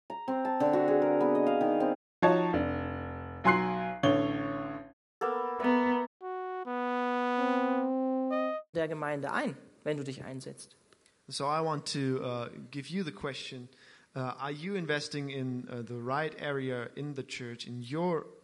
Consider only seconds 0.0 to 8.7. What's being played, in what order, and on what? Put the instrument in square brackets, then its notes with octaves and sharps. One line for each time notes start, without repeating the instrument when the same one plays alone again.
[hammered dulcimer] A#5
C4
A5
D3
F#4
G#4
A#4
B3
D#5
F5
D#3
C4
[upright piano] F3 D#4 F#4 C#5 A5 G#6
F1 D4
B1 F#3 G#5 C6 F#6 C7
A1 D3 C#5 G7
[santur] A#3 B3 A4
[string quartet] B3 [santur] E5 A#5
[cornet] F#4
B3
[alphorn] C4
[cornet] D#5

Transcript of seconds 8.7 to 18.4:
der Gemeinde ein, wenn du dich einsetzt? So I want to uh, give you the question: uh, Are you investing in uh, the right area in the church, in your